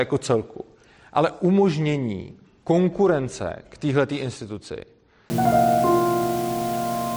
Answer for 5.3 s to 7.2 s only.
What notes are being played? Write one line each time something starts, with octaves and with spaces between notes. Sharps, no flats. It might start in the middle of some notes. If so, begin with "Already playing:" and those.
Already playing: C2 A#2 F3
F#5
F5
D#5
F4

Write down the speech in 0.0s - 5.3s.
jako celku, ale umožnění konkurence k téhle instituci,